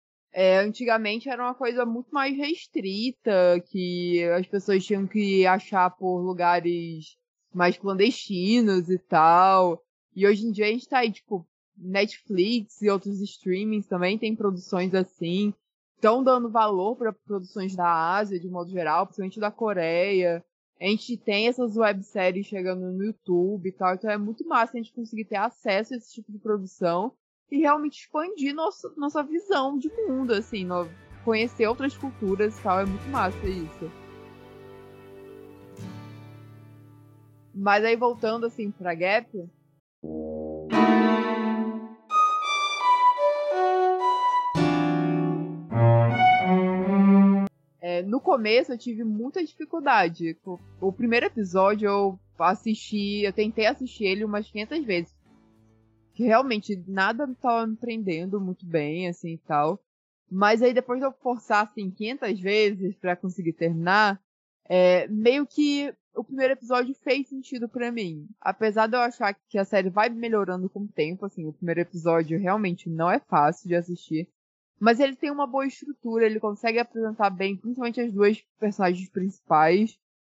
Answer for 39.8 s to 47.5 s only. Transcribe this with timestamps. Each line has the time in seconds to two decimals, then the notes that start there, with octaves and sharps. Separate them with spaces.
40.03 D#2
40.73 A3 A#3 D#4 E4 F#4
42.11 D#6
42.44 D6
42.83 B5
43.18 D5
43.54 F#4
44.01 B5
44.55 E3 F#3 C4 D4 F4 F#4
45.72 A#2
46.13 F#5
46.44 F#3
46.84 G3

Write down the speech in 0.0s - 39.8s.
é, antigamente era uma coisa muito mais restrita, que as pessoas tinham que achar por lugares mais clandestinos e tal. E hoje em dia a gente tá aí, tipo, Netflix e outros streamings também tem produções assim. Estão dando valor para produções da Ásia, de modo geral, principalmente da Coreia. A gente tem essas webséries chegando no YouTube e tal, então é muito massa a gente conseguir ter acesso a esse tipo de produção e realmente expandir nossa, nossa visão de mundo, assim, no, conhecer outras culturas e tal, é muito massa isso. Mas aí voltando assim pra Gap,